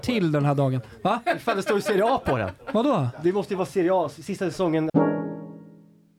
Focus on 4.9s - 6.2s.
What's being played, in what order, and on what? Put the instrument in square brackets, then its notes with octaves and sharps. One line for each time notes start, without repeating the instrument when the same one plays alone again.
[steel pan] E3 G#3 C#4 D4 A#4